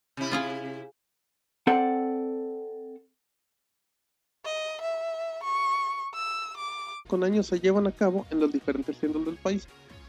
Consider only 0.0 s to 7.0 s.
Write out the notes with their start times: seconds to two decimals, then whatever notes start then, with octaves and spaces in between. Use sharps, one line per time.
0.17 C3 E4
0.32 F4 G#4 F5
1.67 C4 A4 D5 F#5
4.45 D#5
4.81 E5
5.44 C#6
6.15 E6
6.57 D6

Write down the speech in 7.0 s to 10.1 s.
con año se llevan a cabo en los diferentes centros del país.